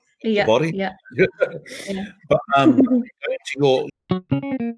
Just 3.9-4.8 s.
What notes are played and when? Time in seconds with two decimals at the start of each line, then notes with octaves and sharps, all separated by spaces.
4.11 F#3 F#4
4.32 C#3 C#4
4.43 C#4
4.51 C4
4.60 A#3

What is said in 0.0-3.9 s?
yeah. Body. Yeah. yeah. But um, to your,